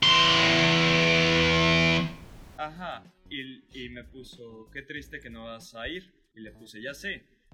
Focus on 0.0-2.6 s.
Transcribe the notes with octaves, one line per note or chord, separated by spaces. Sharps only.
E2 C6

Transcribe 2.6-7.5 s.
Ajá, y, y me puso, qué triste que no vas a ir. Y le puse, ya sé,